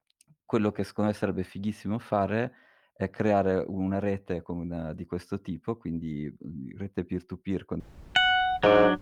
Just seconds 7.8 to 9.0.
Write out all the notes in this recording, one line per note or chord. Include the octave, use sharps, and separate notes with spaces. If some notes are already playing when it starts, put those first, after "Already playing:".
F#5
G#2 F#3 D4